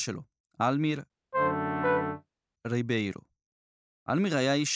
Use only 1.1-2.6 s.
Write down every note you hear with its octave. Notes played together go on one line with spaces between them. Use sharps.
F#2 D3 A3 C5
B4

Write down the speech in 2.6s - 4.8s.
ריביירו. אלמיר היה איש